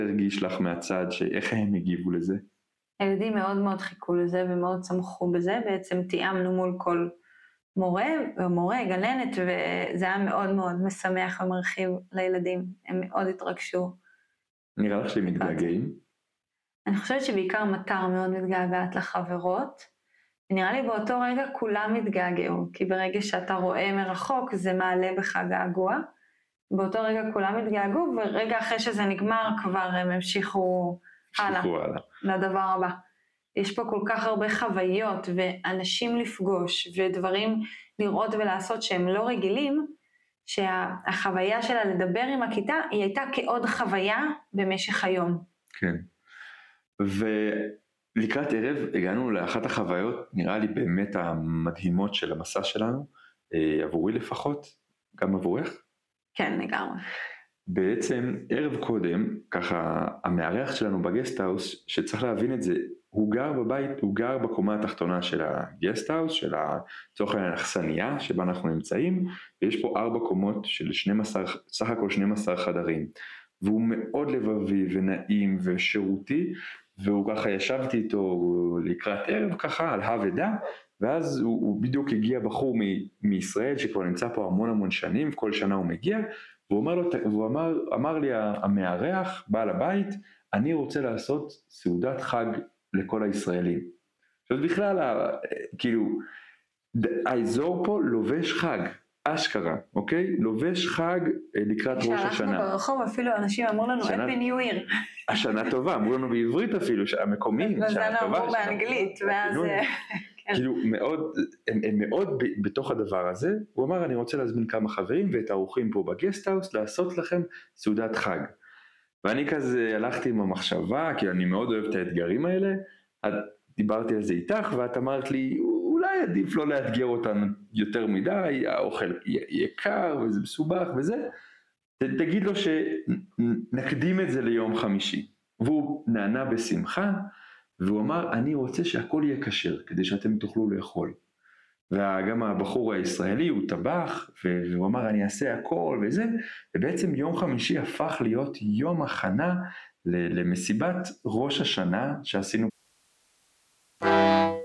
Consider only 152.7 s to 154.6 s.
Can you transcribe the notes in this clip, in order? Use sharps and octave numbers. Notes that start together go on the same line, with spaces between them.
G2 E3 B4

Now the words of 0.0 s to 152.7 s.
הרגיש לך מהצד, איך הם הגיבו לזה? הילדים מאוד מאוד חיכו לזה ומאוד צמחו בזה, בעצם תיאמנו מול כל מורה, מורה, גננת, וזה היה מאוד מאוד משמח ומרחיב לילדים, הם מאוד התרגשו. נראה לך שהם מתגעגעים? אני חושבת שבעיקר מטר מאוד מתגעגעת לחברות, נראה לי באותו רגע כולם התגעגעו, כי ברגע שאתה רואה מרחוק זה מעלה בך געגוע. באותו רגע כולם התגעגעו, ורגע אחרי שזה נגמר כבר הם המשיכו הלאה, לדבר הבא. יש פה כל כך הרבה חוויות ואנשים לפגוש ודברים לראות ולעשות שהם לא רגילים, שהחוויה שלה לדבר עם הכיתה היא הייתה כעוד חוויה במשך היום. כן. ו... לקראת ערב הגענו לאחת החוויות, נראה לי באמת המדהימות של המסע שלנו, אה, עבורי לפחות, גם עבורך. כן, לגמרי. בעצם ערב קודם, ככה המארח שלנו ב guesthouse, שצריך להבין את זה, הוא גר בבית, הוא גר בקומה התחתונה של ה guesthouse, של לצורך העניין האכסניה שבה אנחנו נמצאים, ויש פה ארבע קומות של 12, סך הכל 12 חדרים. והוא מאוד לבבי ונעים ושירותי, והוא ככה ישבתי איתו לקראת ערב ככה על הא ודא, ואז הוא, הוא בדיוק הגיע בחור מ, מישראל שכבר נמצא פה המון המון שנים, כל שנה הוא מגיע, והוא אמר, לו, והוא אמר, אמר לי המארח, בעל הבית, אני רוצה לעשות סעודת חג לכל הישראלים. עכשיו בכלל, כאילו, האזור פה לובש חג, אשכרה, אוקיי? לובש חג אה, לקראת ראש השנה. כשהלכנו ברחוב אפילו אנשים אמרו לנו שנה- Happy New Year. השנה טובה, אמרו לנו בעברית אפילו, המקומיים, וזה שנה לא טובה. אמרו שנה באנגלית, טובה. ואז... אה, כן. כאילו מאוד, הם, הם מאוד ב- בתוך הדבר הזה, הוא אמר אני רוצה להזמין כמה חברים ואת האורחים פה בגסטהאוס לעשות לכם סעודת חג. ואני כזה הלכתי עם המחשבה, כי אני מאוד אוהב את האתגרים האלה, את- דיברתי על זה איתך ואת אמרת לי עדיף לא לאתגר אותנו יותר מדי, האוכל יקר וזה מסובך וזה, תגיד לו שנקדים את זה ליום חמישי. והוא נענה בשמחה, והוא אמר אני רוצה שהכל יהיה כשר כדי שאתם תוכלו לאכול. וגם הבחור הישראלי הוא טבח והוא אמר אני אעשה הכל וזה ובעצם יום חמישי הפך להיות יום הכנה למסיבת ראש השנה שעשינו